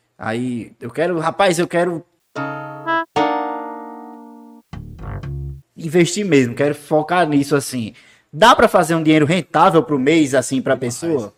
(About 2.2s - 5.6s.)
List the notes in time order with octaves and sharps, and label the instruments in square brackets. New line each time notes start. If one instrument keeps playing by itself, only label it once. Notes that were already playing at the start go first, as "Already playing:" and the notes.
[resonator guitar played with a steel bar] C#3 D#4 A4
[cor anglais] E4
[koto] A#3 D4 [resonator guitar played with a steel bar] D#4 F#5
[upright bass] D1
G1 C#2
C#2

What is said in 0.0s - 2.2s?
aí eu quero, rapaz, eu quero